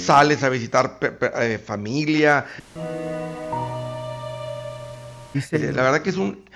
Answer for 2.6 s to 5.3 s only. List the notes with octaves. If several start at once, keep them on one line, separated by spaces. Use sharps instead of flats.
D#3 E3 B3 D#5
B2 D5 A#5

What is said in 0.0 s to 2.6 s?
sales a visitar eh, familia.